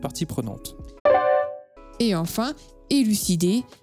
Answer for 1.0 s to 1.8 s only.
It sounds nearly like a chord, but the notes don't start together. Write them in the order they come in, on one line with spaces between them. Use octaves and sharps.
D5 C5 F#5